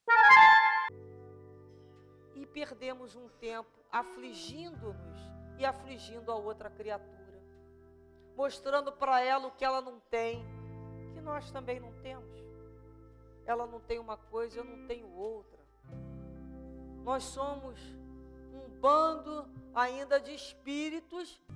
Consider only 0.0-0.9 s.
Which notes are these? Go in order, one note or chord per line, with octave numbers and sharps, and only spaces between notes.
A#4
A5
G#5
C6
A5